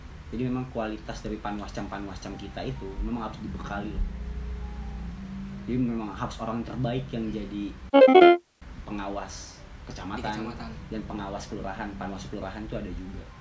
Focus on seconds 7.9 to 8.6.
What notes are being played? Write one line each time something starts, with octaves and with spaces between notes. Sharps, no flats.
C#4
C5
C4
F#4
F4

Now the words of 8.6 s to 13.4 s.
pengawas kecamatan, kecamatan. dan pengawas kelurahan, panwas kelurahan itu ada juga